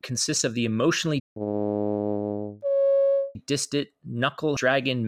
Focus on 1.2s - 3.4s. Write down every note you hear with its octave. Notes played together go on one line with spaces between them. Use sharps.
G#2
C#5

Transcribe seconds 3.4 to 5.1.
distant, knuckle dragon